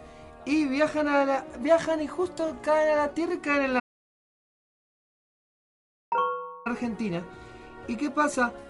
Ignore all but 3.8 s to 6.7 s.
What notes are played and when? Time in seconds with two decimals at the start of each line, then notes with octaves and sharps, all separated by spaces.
6.12 A#5
6.15 B4
6.18 C#6